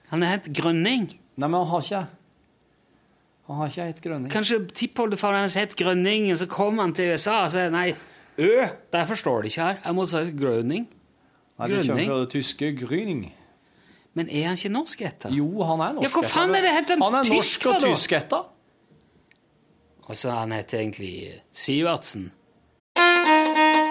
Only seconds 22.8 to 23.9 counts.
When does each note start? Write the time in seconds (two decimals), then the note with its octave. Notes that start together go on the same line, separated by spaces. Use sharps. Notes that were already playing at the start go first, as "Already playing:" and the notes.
22.96 F4
23.26 D#4
23.55 D#4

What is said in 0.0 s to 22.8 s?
Han het Grønning. Nei, men han har ikke Han har ikke hett Grønning. Kanskje tippoldefaren hans het Grønning, og så kom han til USA og sa nei, Ø, det forstår det ikke her. Jeg må si Grønning. Nei, det kommer fra det tyske Gryning. Men er han ikke norsk etter? Jo, han er norsk. Ja, hva faen er det heter Han er tysk norsk og tysk etter. Altså, han heter egentlig Sivertsen.